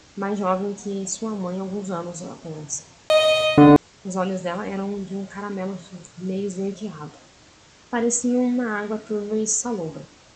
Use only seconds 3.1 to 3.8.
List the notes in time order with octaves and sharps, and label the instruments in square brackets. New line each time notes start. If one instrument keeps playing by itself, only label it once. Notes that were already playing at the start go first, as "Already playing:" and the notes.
Already playing: [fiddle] D#5
[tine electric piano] D3